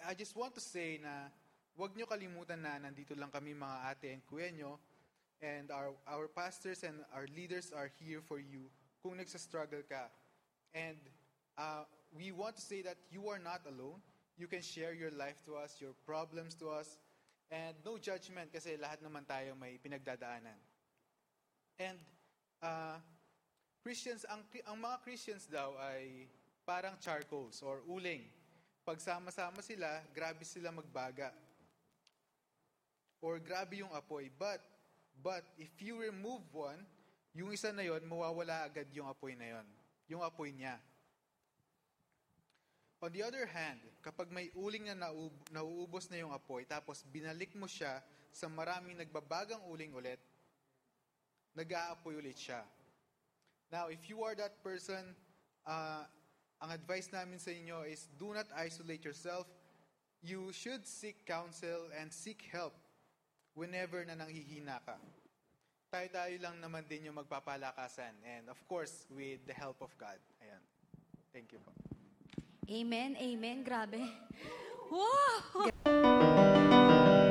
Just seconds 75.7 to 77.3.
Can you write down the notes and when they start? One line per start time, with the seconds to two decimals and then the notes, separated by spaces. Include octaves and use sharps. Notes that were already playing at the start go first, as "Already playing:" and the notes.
75.86 D4
76.04 B3
76.20 D#3
76.37 G3
76.55 D4
76.71 B3
76.89 D#3
77.06 G3